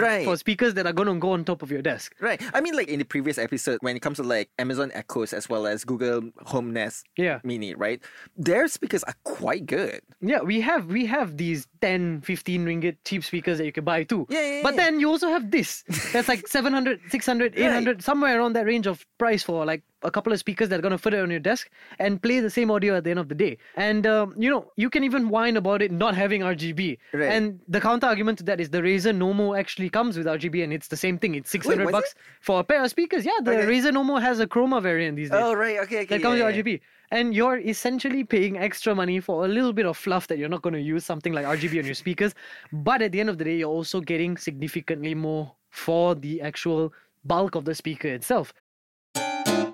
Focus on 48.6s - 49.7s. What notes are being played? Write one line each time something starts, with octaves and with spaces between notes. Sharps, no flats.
C#4 D4 G5
A2 G#3 D4 F4 E5